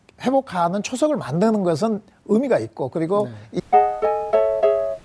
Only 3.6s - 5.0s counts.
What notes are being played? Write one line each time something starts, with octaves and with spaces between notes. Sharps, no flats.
G#4 D#5 F#5 A5
A4 D#5 G#5
A4 C#5 E5 A5
G#4 C#5 E5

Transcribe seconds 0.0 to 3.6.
회복하는 초석을 만드는 것은 의미가 있고 그리고 네.